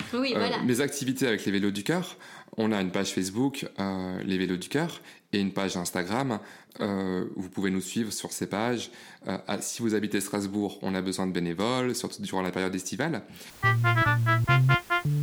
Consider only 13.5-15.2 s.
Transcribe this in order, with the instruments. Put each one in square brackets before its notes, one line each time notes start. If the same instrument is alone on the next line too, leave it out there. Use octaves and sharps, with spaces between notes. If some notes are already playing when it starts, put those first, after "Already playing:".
[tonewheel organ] A#2 [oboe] G4
[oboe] F4
E4
[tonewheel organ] A#2 [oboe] D4
[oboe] E4
[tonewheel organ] C3 [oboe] F4
[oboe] F4
F4
[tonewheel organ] D3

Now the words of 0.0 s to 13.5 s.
Oui, euh, voilà. Mes activités avec les vélos du cœur, on a une page Facebook, euh, les vélos du cœur, et une page Instagram. Euh, vous pouvez nous suivre sur ces pages. Euh, si vous habitez Strasbourg, on a besoin de bénévoles, surtout durant la période estivale.